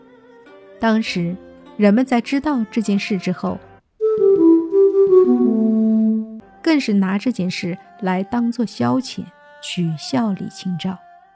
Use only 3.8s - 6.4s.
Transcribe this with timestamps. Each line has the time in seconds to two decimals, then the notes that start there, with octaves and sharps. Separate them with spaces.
4.01 A4
4.19 G4
4.37 E4
4.72 G4
4.91 G4
5.08 F#4
5.26 B3
5.43 A3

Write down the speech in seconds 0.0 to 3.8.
当时，人们在知道这件事之后，